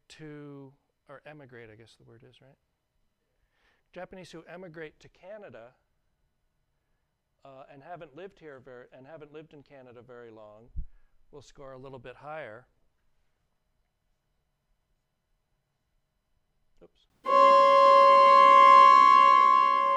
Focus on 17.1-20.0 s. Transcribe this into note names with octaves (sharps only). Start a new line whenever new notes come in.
C#5 C6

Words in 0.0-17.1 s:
to, or emigrate, I guess the word is, right? Japanese who emigrate to Canada uh, and haven't lived here very, and haven't lived in Canada very long will score a little bit higher Oops,